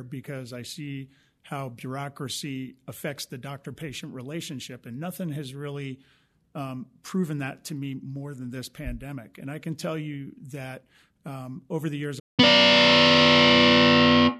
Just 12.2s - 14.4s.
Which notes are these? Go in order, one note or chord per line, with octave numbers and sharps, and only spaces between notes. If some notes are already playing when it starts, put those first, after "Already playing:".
B3 D5